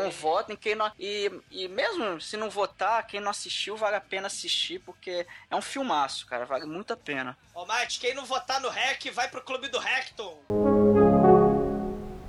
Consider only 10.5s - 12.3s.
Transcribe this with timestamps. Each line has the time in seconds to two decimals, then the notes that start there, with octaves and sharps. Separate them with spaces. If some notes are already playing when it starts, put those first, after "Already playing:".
Already playing: G#2 G#3
10.63 C#4
10.93 C#2 C#3 F3 G#3 G#4
11.22 F#4